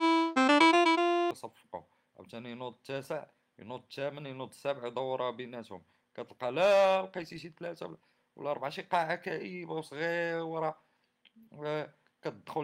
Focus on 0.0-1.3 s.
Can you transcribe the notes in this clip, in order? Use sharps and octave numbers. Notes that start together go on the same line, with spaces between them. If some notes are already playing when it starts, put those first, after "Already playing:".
Already playing: E4
C4
D4
E4
F4
E4
F4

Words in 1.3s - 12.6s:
يصفقوا. عاوتاني ينوض التاسع ينوض الثامن ينوض السابع يدورها بيناتهم. كتلقى لا لقيتي شي ثلاثة ولا أربعة شي قاعة كئيبة وصغيره كتدخل